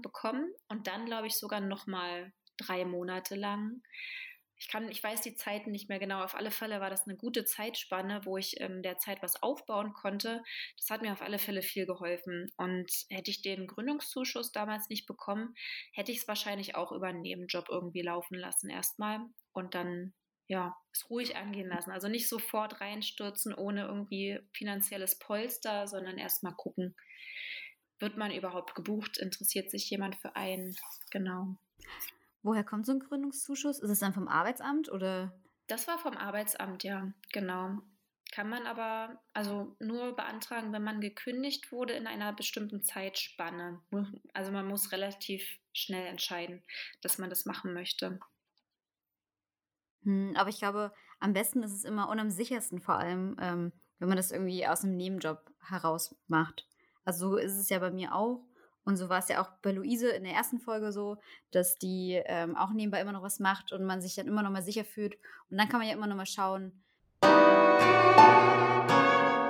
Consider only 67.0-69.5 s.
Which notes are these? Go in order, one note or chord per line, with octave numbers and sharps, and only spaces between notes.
G3 B3 D#4 E4 F#4
A#2 G4 D5
B2 A#3 B3 A5
A#3 B3 C#4 C#5